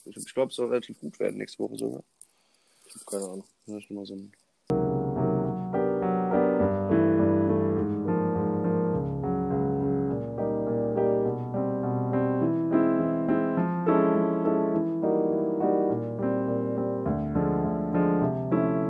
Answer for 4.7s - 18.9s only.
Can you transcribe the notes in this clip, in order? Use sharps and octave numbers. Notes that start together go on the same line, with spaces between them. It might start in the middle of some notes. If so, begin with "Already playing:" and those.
Already playing: C#2 C3 D#3 F#3 A#3
C#2
C3 D#3 F#3 A#3
F#3
B3 D4 G4 A#4
F#3
B3 D4 G4 A#4
G2
E3 A3
G2
E3 A3
G#2
F3 A#3
G#2
F3 A#3
C#2
C#3 F#3
C#2
C#3 F#3
A#2
G3 A#3 D#4 G4
A#2
G3 A#3 D#4 G4
B2
G3 C4
B2
G3 C4
E3
G#3 C4 E4
E3
G#3 C4 E4
F3
G#3 C#4 E4 A4
F3
G#3 C#4 E4 A4
E3
G3 A#3 D#4 F#4
E3
G3 A#3 D#4 F#4
A#2
G3 C4
A#2
G3 C4
D2
D3 F3 G#3
D2
D3 F3 G#3
C3
F3 A3 C#4 E4